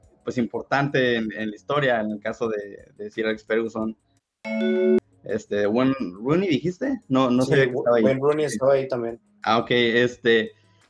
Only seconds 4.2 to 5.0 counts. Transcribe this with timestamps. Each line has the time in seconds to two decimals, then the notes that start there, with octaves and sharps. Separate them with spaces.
4.45 A3 C#5 E5
4.61 F#4
4.76 A3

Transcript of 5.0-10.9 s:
Este, Wayne Rooney, dijiste? No, no sé. Wayne Rooney estaba ahí también. Ah, ok, este,